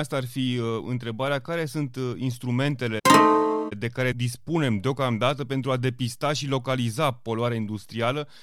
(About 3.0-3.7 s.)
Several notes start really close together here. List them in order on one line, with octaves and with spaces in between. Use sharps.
C5 D#4 A3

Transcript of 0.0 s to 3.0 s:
asta ar fi uh, întrebarea. Care sunt uh, instrumentele